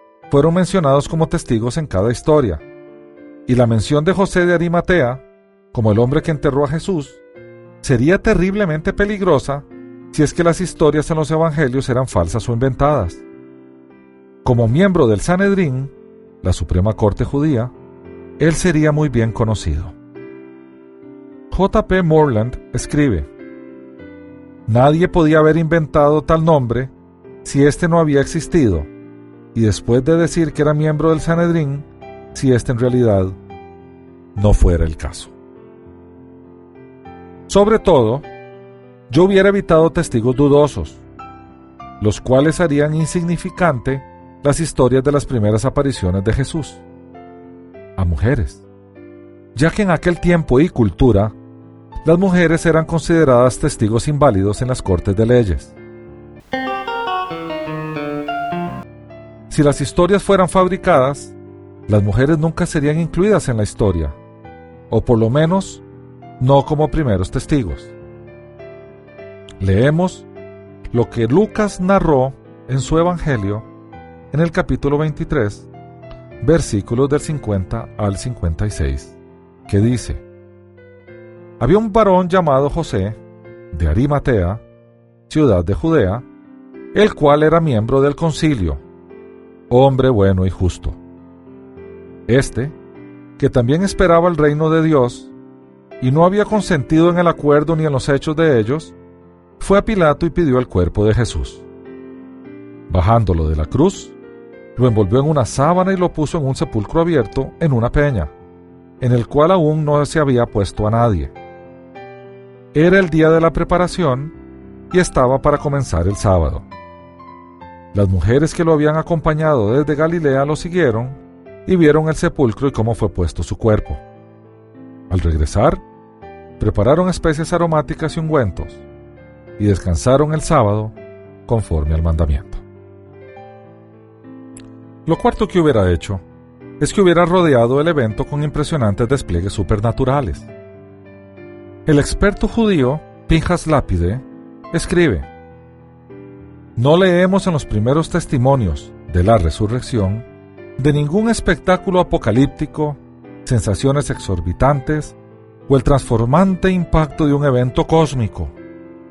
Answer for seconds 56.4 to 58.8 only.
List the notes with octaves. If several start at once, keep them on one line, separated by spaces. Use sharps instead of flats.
C4
G4
A#4
F#4
E3
D#4
D#3
D3
F5
F3
C2